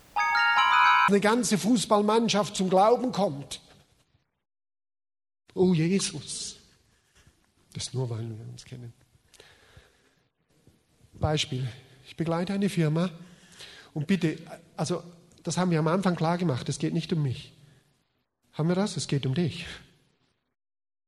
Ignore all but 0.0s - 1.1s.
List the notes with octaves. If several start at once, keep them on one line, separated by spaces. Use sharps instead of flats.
G#5 A#5 D#6 G#6 C#7
F6 A#6 F7
G#5 B5 C6 E6 D7 F#7
B5 D#6 F#6 D#7
E6 G6 C#7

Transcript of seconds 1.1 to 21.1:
eine ganze Fußballmannschaft zum Glauben kommt. Oh Jesus. Das nur, weil wir uns kennen. Beispiel. Ich begleite eine Firma und bitte, also das haben wir am Anfang klar gemacht, es geht nicht um mich. Haben wir das? Es geht um dich.